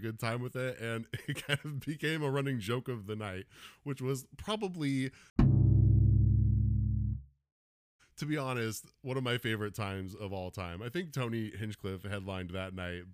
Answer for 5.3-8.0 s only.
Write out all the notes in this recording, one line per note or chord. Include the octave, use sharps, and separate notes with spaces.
C2 G#2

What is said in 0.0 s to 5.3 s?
good time with it. And it kind of became a running joke of the night, which was probably